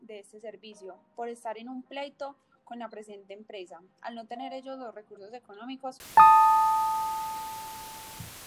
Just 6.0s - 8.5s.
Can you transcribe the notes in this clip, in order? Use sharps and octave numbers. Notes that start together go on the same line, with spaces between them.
A5 D#6